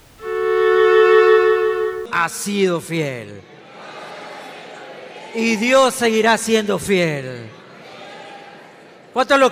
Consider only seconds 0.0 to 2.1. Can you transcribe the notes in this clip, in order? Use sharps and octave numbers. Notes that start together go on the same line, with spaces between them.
F#4 A4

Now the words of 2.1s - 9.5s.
ha sido fiel? Y Dios seguirá siendo fiel. ¿Cuántos lo